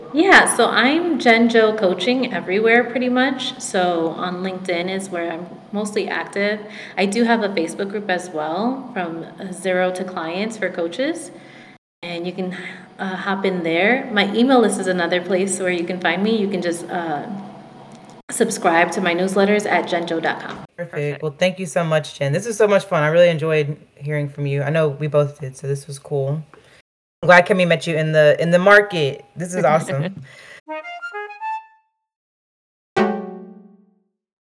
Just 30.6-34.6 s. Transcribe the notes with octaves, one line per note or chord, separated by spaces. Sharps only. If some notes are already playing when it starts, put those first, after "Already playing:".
D#4
F5
F6
G#4
G#5
A5
F#3 G#3 A3 F#4 G4